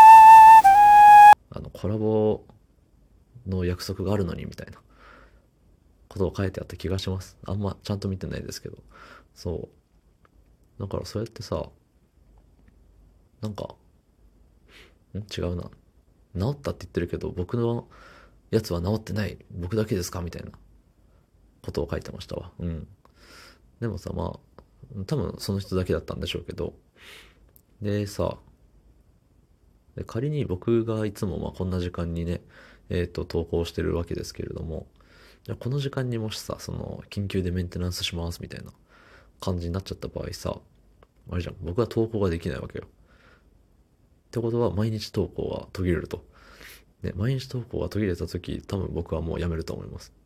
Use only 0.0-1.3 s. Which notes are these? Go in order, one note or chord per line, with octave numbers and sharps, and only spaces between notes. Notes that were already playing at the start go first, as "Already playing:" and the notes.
Already playing: A5
G5
G#5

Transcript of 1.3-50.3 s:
あのコラボの約束があるのにみたいなことを書いてあった気がします。あんまちゃんと見てないですけど。そう。だからそうやってさ、なんか、ん？違うな。治ったって言ってるけど、僕のやつは治ってない。僕だけですか？みたいなことを書いてましたわ。うん。でもさ、まあ、多分その人だけだったんでしょうけど。でさ、で仮に僕がいつもまあこんな時間にね、えっ、ー、と、投稿してるわけですけれども、じゃこの時間にもしさ、その、緊急でメンテナンスしますみたいな感じになっちゃった場合さ、あれじゃん、僕は投稿ができないわけよ。ってことは、毎日投稿が途切れると。ね、毎日投稿が途切れた時、多分僕はもうやめると思います。